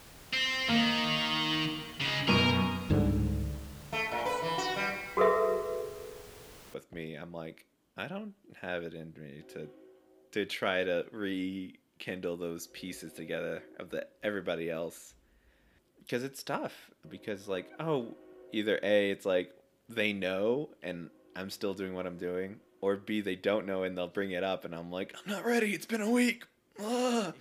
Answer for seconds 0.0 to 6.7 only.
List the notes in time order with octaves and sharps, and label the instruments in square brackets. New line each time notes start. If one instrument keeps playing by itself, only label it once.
[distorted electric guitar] C4
[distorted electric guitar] D#3 [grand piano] A#3
[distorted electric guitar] C#3 G#3
[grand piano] F#2 B2 D#7 [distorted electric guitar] A#4
[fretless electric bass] C#2 G#2 D3 G3
[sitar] A3
A#2
B4
E3
F#4
G3
[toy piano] F#4 G#4 A4 B4 E5